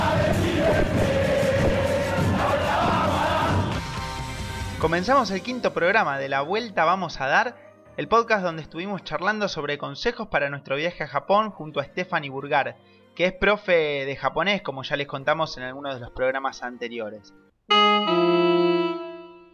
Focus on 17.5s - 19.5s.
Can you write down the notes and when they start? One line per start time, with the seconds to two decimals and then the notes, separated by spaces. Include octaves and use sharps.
17.70 G#3 G#4
18.07 F3 E4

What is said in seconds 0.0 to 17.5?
Comenzamos el quinto programa de La Vuelta Vamos a Dar, el podcast donde estuvimos charlando sobre consejos para nuestro viaje a Japón junto a Stephanie Burgar, que es profe de japonés, como ya les contamos en algunos de los programas anteriores.